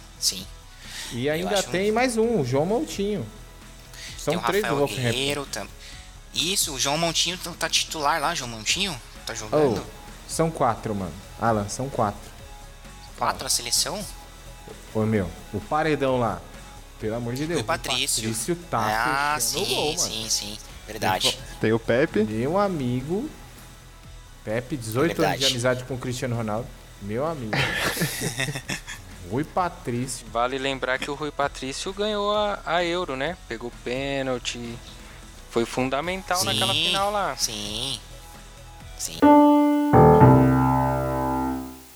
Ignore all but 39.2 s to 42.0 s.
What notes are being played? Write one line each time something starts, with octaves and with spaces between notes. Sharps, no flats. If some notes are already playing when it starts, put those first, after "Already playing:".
D4
D#1
C2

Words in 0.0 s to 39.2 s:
sim. E ainda acho um- tem mais um, o João Moutinho. São tem o três do Rafael Wolverhampton. Guerreiro também. Isso, o João Montinho tá- tá titular lá, João Montinho? Tá jogando? Oh, são quatro, mano. Alan, são quatro. Quatro a seleção? Ô, meu, o paredão lá. Pelo amor de Deus. O Patrício. O Patrício tá ah, fechando sim, gol, mano. sim, sim. Verdade. Tem o Pepe. Meu amigo. Pepe, 18 anos Verdade. de amizade com o Cristiano Ronaldo. Meu amigo. Rui Patrício. Vale lembrar que o Rui Patrício ganhou a, a Euro, né? Pegou pênalti. Foi fundamental naquela final lá. Sim. Sim.